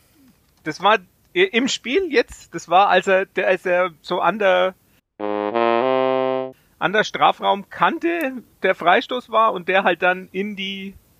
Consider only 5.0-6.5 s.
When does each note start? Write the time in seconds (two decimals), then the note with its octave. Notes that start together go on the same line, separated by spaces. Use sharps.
5.20 G#2
5.52 A#2
5.81 C3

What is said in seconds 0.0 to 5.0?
Das war im Spiel jetzt. Das war, als er, der, als er so an der,